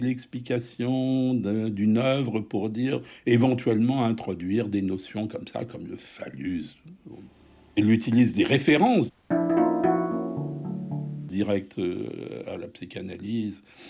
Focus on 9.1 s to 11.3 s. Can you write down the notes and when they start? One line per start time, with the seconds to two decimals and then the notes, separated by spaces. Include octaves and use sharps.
9.30 F3 D4 E4
9.50 E4
9.57 A#3 C#4 D#4 F4
9.84 F3 E4 F#4
10.11 A#3 C#4
10.37 D3
10.65 F#3 A3
10.91 D3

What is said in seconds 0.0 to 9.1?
l'explication d'une œuvre pour dire, éventuellement introduire des notions comme ça, comme le phallus. Il utilise des références